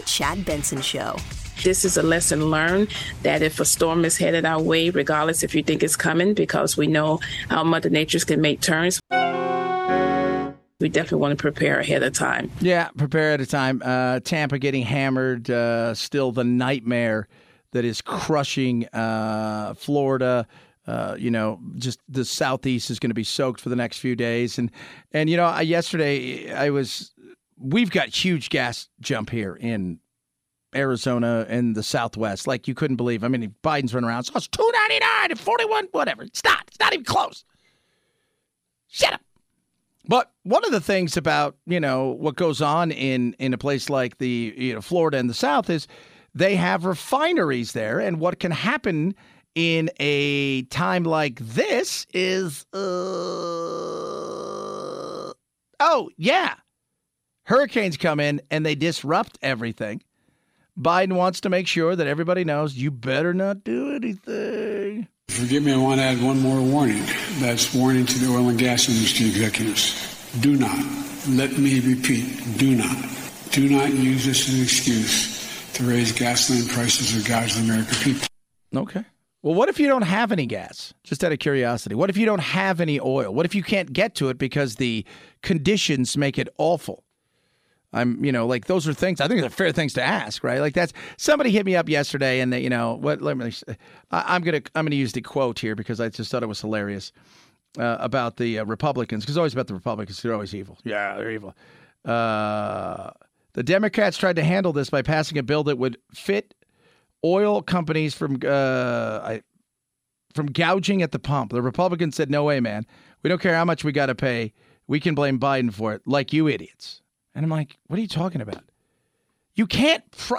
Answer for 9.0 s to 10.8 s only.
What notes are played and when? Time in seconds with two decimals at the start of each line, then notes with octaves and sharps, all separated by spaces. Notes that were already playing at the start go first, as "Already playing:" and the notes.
9.11 C3 F3 C4 F#5
9.22 F5
9.32 F#4 F#5
9.85 D#2 C#3 F#3 C#4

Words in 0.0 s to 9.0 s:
Chad Benson Show. This is a lesson learned that if a storm is headed our way, regardless if you think it's coming, because we know how Mother Nature's can make turns,